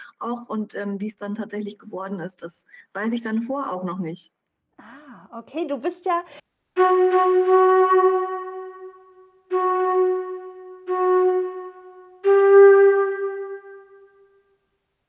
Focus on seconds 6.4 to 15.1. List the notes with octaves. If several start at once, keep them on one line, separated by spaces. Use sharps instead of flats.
F#4
F#4
F#4
F#4
F#4
G4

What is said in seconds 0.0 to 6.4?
auch und ähm, wie es dann tatsächlich geworden ist, das weiß ich dann vor auch noch nicht. Ah, okay. Du bist ja